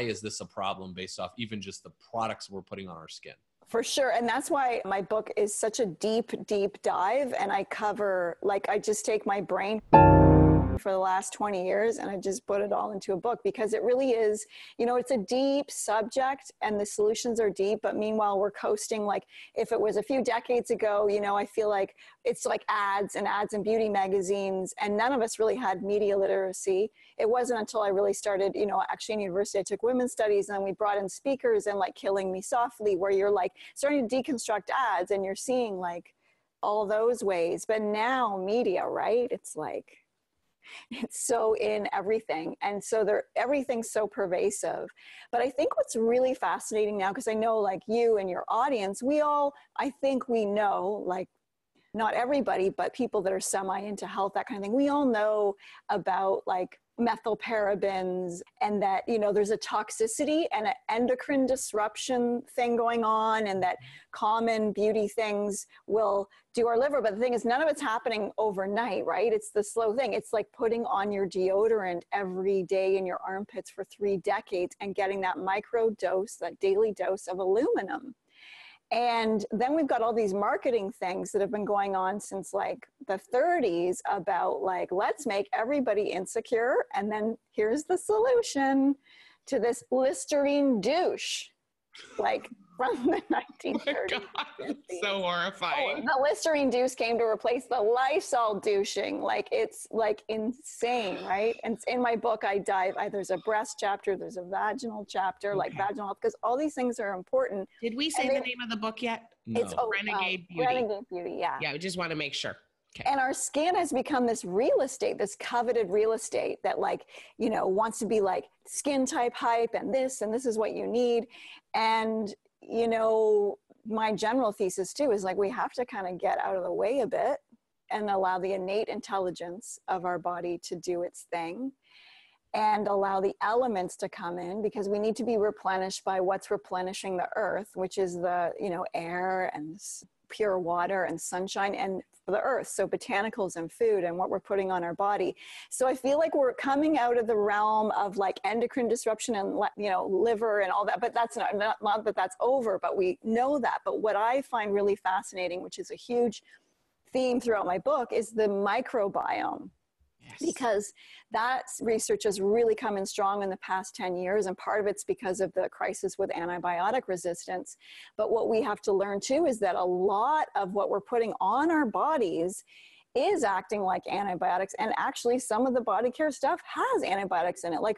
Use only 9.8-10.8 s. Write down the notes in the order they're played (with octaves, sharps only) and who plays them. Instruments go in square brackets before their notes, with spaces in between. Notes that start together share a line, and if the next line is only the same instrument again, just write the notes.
[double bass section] B1 F#2 C3 [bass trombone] D#3 [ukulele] F4 C#5 A5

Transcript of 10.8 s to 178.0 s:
for the last 20 years and I just put it all into a book because it really is, you know, it's a deep subject and the solutions are deep. But meanwhile, we're coasting. Like, if it was a few decades ago, you know, I feel like it's like ads and ads and beauty magazines. And none of us really had media literacy. It wasn't until I really started, you know, actually in university, I took women's studies and we brought in speakers and like Killing Me Softly, where you're like starting to deconstruct ads and you're seeing like all those ways. But now media, right? It's like, It's so in everything. And so there everything's so pervasive. But I think what's really fascinating now, because I know like you and your audience, we all I think we know, like not everybody, but people that are semi into health, that kind of thing, we all know about like methylparabens and that you know there's a toxicity and an endocrine disruption thing going on and that common beauty things will do our liver. But the thing is none of it's happening overnight right? It's the slow thing. It's like putting on your deodorant every day in your armpits for 3 decades and getting that micro dose that daily dose of aluminum and then we've got all these marketing things that have been going on since like the 30s about like, let's make everybody insecure. And then here's the solution to this Listerine douche. Like, from the 1930s. Oh so horrifying. Oh, the Listerine douche came to replace the Lysol douching. Like it's like insane, right? And in my book, I dive. I, there's a breast chapter, there's a vaginal chapter, okay. like vaginal health, because all these things are important. Did we say the name of the book yet? No. It's oh, Renegade um, Beauty. Renegade Beauty. Yeah. Yeah. We just want to make sure. Okay. And our skin has become this real estate, this coveted real estate that, like, you know, wants to be like skin type hype and this and this is what you need. And you know, my general thesis too is like we have to kind of get out of the way a bit and allow the innate intelligence of our body to do its thing and allow the elements to come in because we need to be replenished by what's replenishing the earth which is the you know air and pure water and sunshine and the earth. So botanicals and food and what we're putting on our body. So i feel like we're coming out of the realm of like endocrine disruption and you know liver and all that but that's not, not, not that that's over but we know that. But what i find really fascinating which is a huge theme throughout my book is the microbiome Yes. Because that research has really come in strong in the past 10 years, and part of it's because of the crisis with antibiotic resistance. But what we have to learn too is that a lot of what we're putting on our bodies is acting like antibiotics and actually some of the body care stuff has antibiotics in it like